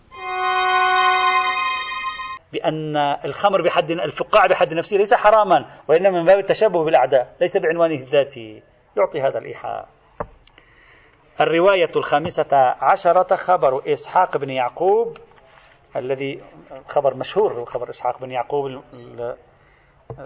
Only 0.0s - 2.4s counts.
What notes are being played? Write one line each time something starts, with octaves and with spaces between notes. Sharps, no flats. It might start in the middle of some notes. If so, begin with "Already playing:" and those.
F#4 C6 D#6 A#6